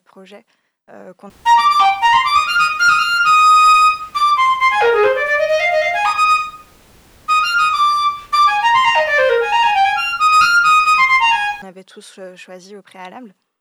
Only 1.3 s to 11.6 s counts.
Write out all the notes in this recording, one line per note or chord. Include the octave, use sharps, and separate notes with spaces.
A#5
D6
D6
G5
A#5
C6
D6
D#6
F6
D#6
F6
D#6
F6
D#6
D6
C6
C6
G#5
A#4
G#4
C5
D5
D5
D#5
D#5
F5
D#5
F5
G#5
D#6
D#6
D#6
D#6
F6
D#6
D6
D6
G#5
A#5
C6
A#5
D#5
D5
C5
A#4
G#5
A#5
G#5
G5
G#5
F6
D#6
D#6
F6
D#6
D#6
C6
C6
A#5
G#5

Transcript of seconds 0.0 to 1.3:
projet qu'on